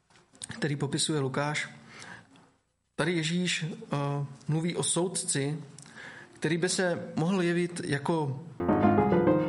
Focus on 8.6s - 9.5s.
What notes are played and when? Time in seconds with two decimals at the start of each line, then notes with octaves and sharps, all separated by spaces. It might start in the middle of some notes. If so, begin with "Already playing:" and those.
Already playing: F2
8.68 G#1 D#4
8.83 G#2 F4
8.98 C2 G#4
9.12 F3 B4
9.27 D#3 C5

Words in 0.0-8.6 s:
který popisuje Lukáš, tady Ježíš uh, mluví o soudci, který by se mohl jevit jako